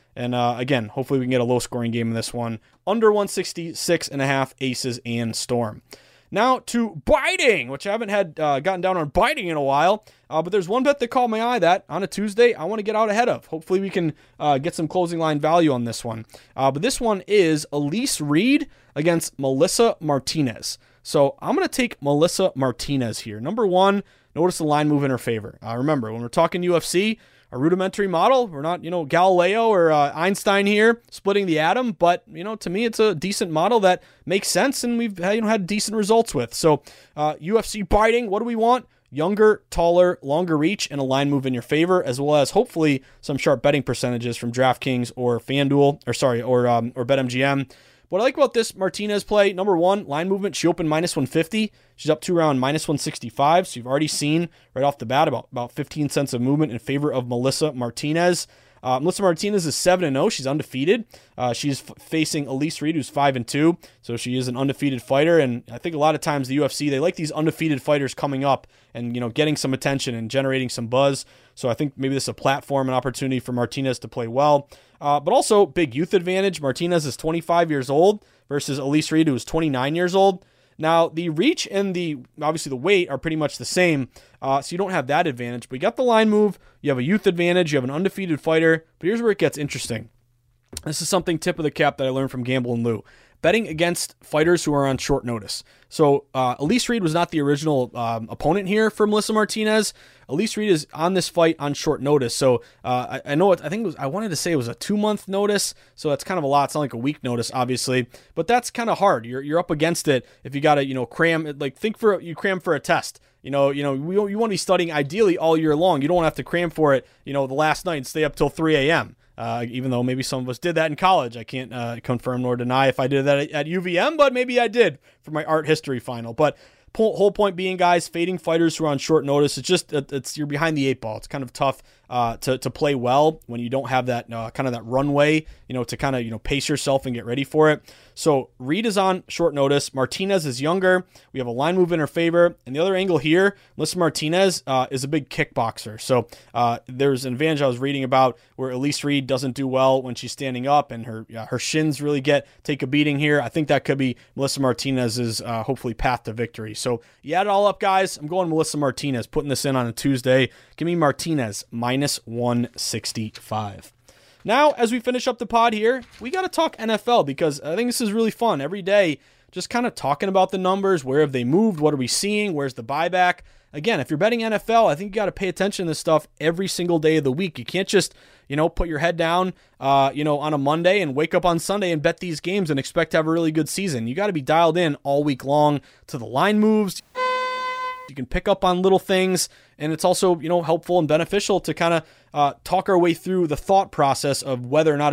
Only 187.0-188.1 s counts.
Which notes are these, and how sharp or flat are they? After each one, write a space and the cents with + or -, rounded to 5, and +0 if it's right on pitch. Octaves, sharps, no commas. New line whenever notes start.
C5 -45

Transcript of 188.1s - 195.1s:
You can pick up on little things, and it's also, you know, helpful and beneficial to kind of uh, talk our way through the thought process of whether or not